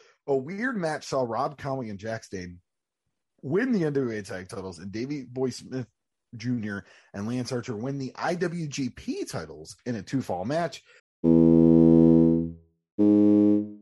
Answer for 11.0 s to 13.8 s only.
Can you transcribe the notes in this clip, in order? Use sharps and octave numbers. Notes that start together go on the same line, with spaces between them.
E2
G#2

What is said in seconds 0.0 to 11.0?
A weird match saw Rob Conway and Jax Dane win the NWA tag titles, and Davey Boy Smith Jr. and Lance Archer win the IWGP titles in a two fall match.